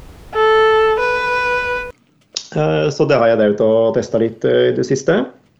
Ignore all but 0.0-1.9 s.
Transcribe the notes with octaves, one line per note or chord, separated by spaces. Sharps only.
A4
B4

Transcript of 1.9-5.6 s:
Eh, så det har jeg drevet og testa litt eh, i det siste.